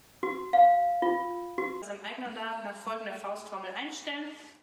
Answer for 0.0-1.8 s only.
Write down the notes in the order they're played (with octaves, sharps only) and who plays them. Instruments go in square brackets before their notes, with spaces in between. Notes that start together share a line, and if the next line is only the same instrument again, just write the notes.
[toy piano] F#4
F5
F4
F#4